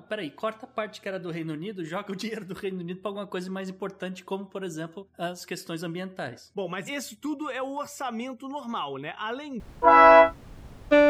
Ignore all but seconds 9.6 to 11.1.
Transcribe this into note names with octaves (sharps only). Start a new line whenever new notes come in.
C#4 E4 B4 E5
D4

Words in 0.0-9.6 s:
peraí, corta a parte que era do Reino Unido, joga o dinheiro do Reino Unido para alguma coisa mais importante como, por exemplo, as questões ambientais. Bom, mas isso tudo é o orçamento normal, né? Além